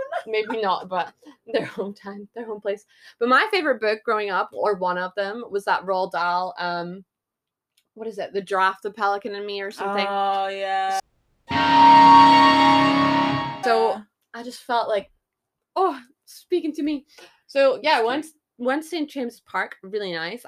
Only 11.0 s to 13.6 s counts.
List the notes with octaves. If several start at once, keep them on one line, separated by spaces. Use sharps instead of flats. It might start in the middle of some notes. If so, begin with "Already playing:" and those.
C#3 D#4 A#5 C#6